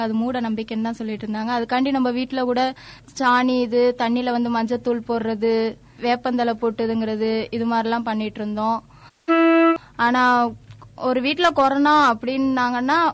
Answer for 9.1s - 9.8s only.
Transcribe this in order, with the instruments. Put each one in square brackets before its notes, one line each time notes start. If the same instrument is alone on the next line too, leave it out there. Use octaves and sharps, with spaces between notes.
[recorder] E4